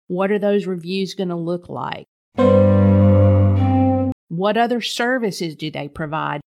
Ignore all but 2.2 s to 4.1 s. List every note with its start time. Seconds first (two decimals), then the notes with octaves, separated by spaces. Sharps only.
2.38 G2 G3 B3 C5
3.57 C4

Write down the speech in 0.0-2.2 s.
What are those reviews going to look like?